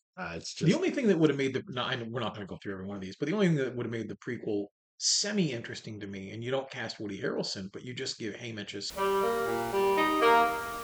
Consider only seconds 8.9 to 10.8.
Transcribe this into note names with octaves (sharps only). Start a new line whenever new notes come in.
G3
A#3
A#2
G3
D#4
A#3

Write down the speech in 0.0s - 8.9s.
Uh, it's just the only thing that would have made the no, I know we're not going to go through every one of these, but the only thing that would have made the prequel semi interesting to me, and you don't cast Woody Harrelson, but you just give Haymitch's